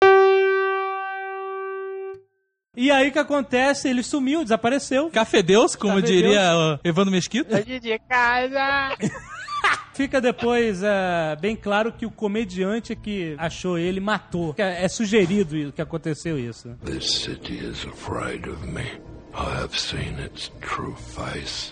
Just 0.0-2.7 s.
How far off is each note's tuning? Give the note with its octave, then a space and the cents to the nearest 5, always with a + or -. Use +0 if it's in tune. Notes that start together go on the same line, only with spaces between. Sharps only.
G4 -30